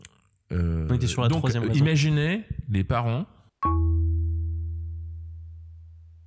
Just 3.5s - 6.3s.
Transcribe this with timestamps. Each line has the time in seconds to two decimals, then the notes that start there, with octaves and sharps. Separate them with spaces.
3.63 E2 C#6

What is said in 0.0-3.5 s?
On était sur la donc, troisième raison. Imaginez les parents